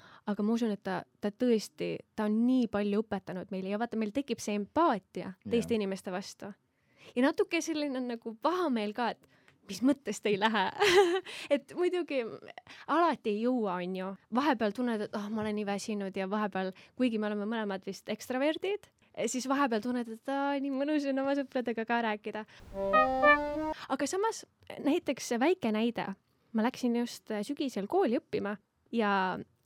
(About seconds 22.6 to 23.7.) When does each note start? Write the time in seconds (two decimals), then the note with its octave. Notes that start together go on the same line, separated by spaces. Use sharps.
22.73 G3
22.93 C4 D#5
23.23 D4 D5
23.54 D#4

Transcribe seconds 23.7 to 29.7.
aga samas näiteks väike näide. ma läksin just sügisel kooli õppima ja